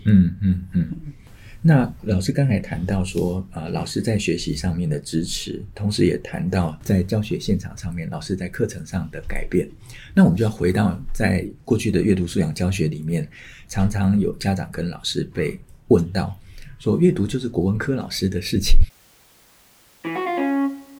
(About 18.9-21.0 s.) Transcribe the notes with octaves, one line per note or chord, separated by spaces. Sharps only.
E3
F#4
F4
C#4